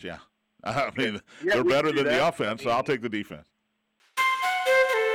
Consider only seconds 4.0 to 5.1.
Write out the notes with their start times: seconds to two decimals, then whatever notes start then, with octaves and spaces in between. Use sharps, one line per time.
4.18 C6
4.42 F#5
4.66 C5
4.89 C5
4.93 A4